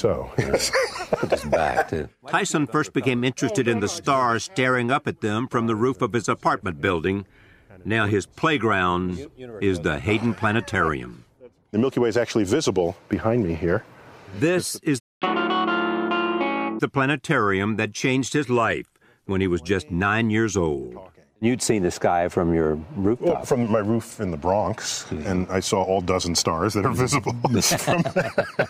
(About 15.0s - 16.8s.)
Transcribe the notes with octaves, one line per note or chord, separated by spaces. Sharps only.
A2 F#3 F#4
F4
F#4
F4
F4
C#4